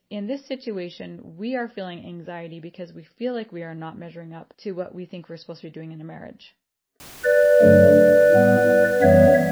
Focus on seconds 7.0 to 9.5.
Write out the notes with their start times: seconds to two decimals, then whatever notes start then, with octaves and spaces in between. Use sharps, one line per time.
7.24 B4 D5
7.60 G2 D3 F#3 A3
8.31 A2 G3 B3
9.01 F#2 E3 G3 B3 C#5 E5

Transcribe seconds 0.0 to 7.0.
in this situation, we are feeling anxiety because we feel like we are not measuring up to what we think we're supposed to be doing in a marriage.